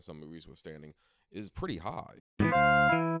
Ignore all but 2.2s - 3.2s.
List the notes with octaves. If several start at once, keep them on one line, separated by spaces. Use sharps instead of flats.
G#2 C3 E3 B3
D2 C5 F5
E3 E4